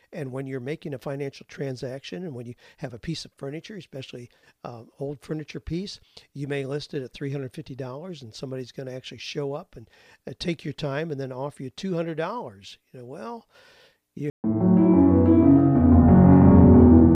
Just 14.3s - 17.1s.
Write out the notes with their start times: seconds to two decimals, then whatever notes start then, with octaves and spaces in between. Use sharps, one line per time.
14.44 A2
14.60 F#3
14.77 E4
14.93 F#2
15.10 B3
15.26 E4
15.42 C#3
15.58 C#3
15.75 E2
15.92 F#1
16.08 F#3
16.24 F#2
16.41 E1
16.58 E1
16.74 E2
16.91 E3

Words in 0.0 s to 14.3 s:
And when you're making a financial transaction and when you have a piece of furniture, especially uh, old furniture piece, you may list it at $350 and somebody's going to actually show up and uh, take your time and then offer you $200. You know, well, you